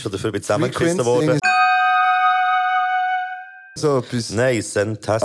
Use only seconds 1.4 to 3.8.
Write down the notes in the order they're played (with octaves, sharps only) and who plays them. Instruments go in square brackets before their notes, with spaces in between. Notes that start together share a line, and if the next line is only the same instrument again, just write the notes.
[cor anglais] F#5 [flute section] D#6 [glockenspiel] G6 D#7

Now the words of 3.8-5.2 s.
so etwas. Nein, Sentasi.